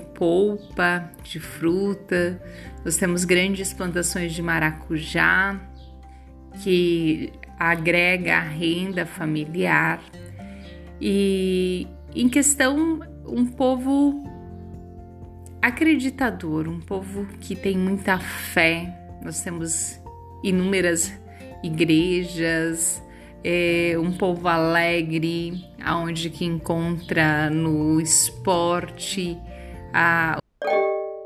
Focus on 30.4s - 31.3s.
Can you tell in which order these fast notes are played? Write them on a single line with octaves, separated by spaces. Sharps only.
D5 A4 G5 D#5 G4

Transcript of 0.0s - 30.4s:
polpa de fruta. Nós temos grandes plantações de maracujá que agrega a renda familiar. E em questão, um povo acreditador, um povo que tem muita fé. Nós temos inúmeras igrejas, é um povo alegre, aonde que encontra no esporte a,